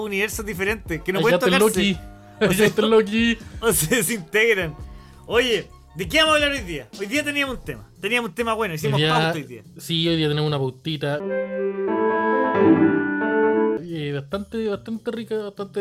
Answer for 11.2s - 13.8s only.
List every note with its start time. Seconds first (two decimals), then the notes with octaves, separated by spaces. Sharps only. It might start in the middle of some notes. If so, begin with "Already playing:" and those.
Already playing: G3
11.28 C5
11.58 G4
11.73 G4
11.87 A3 E4
12.10 A3
12.32 C4
12.43 A3
12.54 G3
12.65 E3 C4
12.76 G3 D4
13.21 A3
13.43 A3
13.54 E4